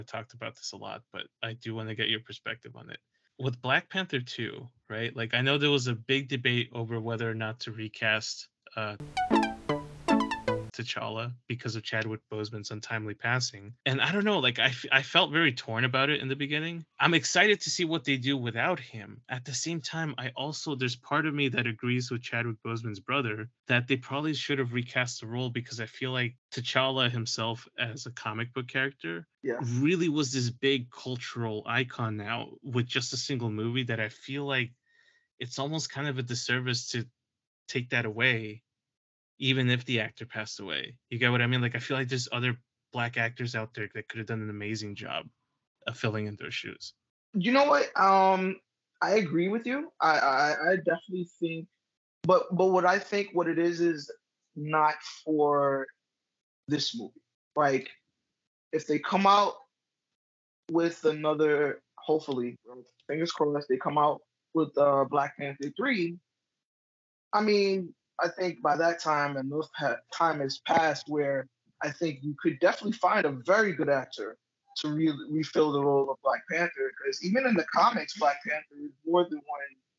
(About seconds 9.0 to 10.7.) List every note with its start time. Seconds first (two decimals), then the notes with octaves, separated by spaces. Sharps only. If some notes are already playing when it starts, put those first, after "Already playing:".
Already playing: D3
9.17 F#5
9.31 A3 C#4 E4 A5
9.43 G5
9.69 D3 B5
10.08 A3 C#4 E4 A5
10.20 B5
10.31 A5
10.48 A2 B4